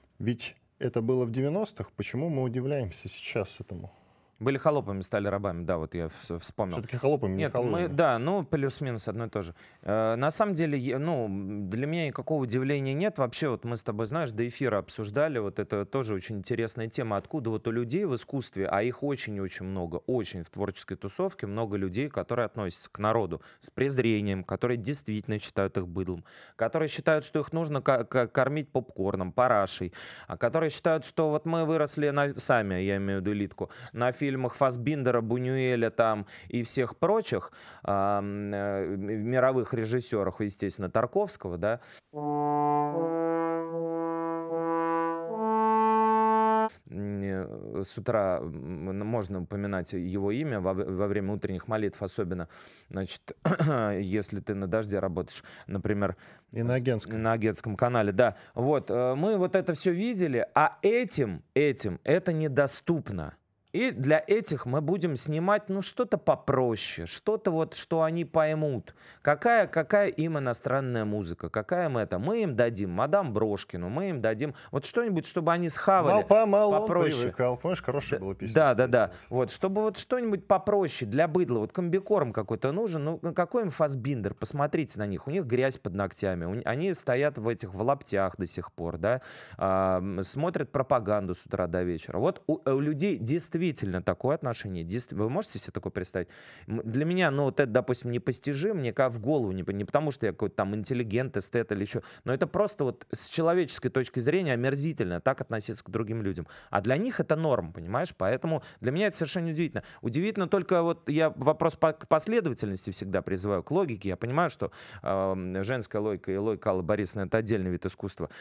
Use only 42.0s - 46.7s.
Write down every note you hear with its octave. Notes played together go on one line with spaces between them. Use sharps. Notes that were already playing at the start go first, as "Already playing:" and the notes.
D3
E3
E3
E3
A3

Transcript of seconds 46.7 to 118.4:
э, с утра можно упоминать его имя во, во время утренних молитв особенно, значит, если ты на дожде работаешь, например. И на агентском. На агентском канале, да. Вот, э, мы вот это все видели, а этим, этим это недоступно И для этих мы будем снимать, ну, что-то попроще, что-то вот, что они поймут. Какая, какая им иностранная музыка, какая мы это. Мы им дадим мадам Брошкину, мы им дадим вот что-нибудь, чтобы они схавали Мал помал попроще. привыкал. Помнишь, хорошая была песня? Да, да, кстати. да. Вот, чтобы вот что-нибудь попроще для быдла. Вот комбикорм какой-то нужен. Ну, какой им фасбиндер? Посмотрите на них. У них грязь под ногтями. Они стоят в этих, в лаптях до сих пор, да. А, смотрят пропаганду с утра до вечера. Вот у, у людей действительно такое отношение. Вы можете себе такое представить? Для меня, ну, вот это, допустим, непостижимо, мне в голову не, не потому, что я какой-то там интеллигент, эстет или еще, но это просто вот с человеческой точки зрения омерзительно так относиться к другим людям. А для них это норм, понимаешь? Поэтому для меня это совершенно удивительно. Удивительно только вот я вопрос по, к последовательности всегда призываю, к логике. Я понимаю, что э, женская логика и логика Аллы Борисовны это отдельный вид искусства.